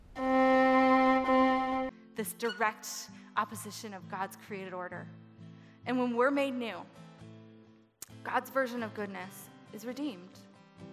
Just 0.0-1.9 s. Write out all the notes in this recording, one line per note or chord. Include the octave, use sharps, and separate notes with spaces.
C4
C4